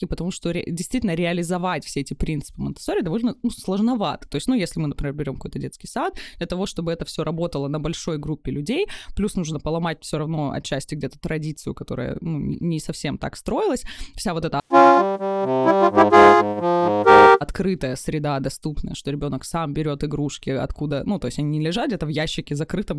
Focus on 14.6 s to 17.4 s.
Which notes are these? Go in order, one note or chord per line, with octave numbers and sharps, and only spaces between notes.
C#4 F4
G3
G3
C3
G3 E4
F4
G#2
E4 G4
G#2 F4 G#4
G#2
F3
G#2
G#2 G4 A#4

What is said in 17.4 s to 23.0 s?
открытая среда доступная, что ребенок сам берет игрушки, откуда, ну, то есть они не лежат где-то в ящике закрытом,